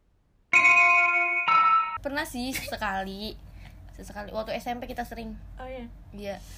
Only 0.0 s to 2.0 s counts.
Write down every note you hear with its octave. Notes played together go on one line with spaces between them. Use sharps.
F4 C#7 D#7
A#5 E6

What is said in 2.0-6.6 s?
pernah sih sekali sesekali waktu SMP kita sering Oh iya. iya